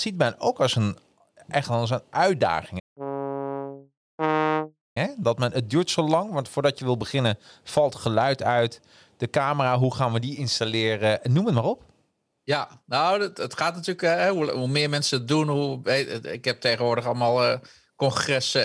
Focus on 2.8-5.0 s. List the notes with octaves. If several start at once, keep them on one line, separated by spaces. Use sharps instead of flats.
C#3
D#3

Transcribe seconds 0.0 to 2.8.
ziet men ook als een, echt als een uitdaging.